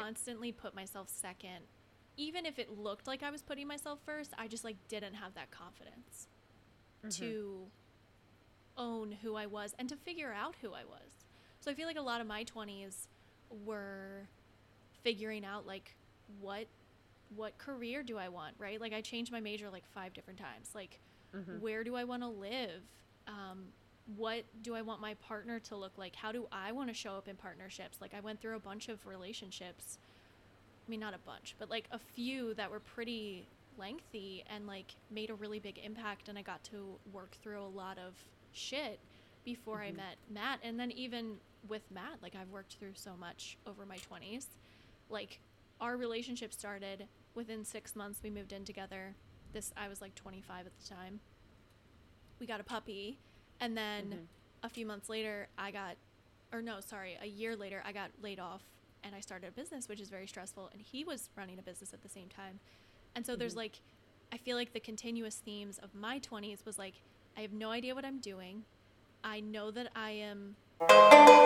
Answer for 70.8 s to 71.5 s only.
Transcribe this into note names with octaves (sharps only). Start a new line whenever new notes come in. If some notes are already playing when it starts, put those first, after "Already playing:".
Already playing: E3
G#3 C5
D4 D5
B4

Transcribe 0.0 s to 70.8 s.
constantly put myself second. Even if it looked like I was putting myself first, I just like didn't have that confidence to mm-hmm. own who I was and to figure out who I was. So I feel like a lot of my 20s were figuring out like what what career do I want, right? Like I changed my major like five different times. Like where do I want to live? Um, what do I want my partner to look like? How do I want to show up in partnerships? Like I went through a bunch of relationships. I mean, not a bunch, but like a few that were pretty lengthy and like made a really big impact and I got to work through a lot of shit before mm-hmm. I met Matt and then even with Matt like I've worked through so much over my 20s like our relationship started within 6 months we moved in together this I was like 25 at the time we got a puppy and then mm-hmm. a few months later I got or no sorry a year later I got laid off and I started a business which is very stressful and he was running a business at the same time and so mm-hmm. there's like, I feel like the continuous themes of my 20s was like, I have no idea what I'm doing. I know that I am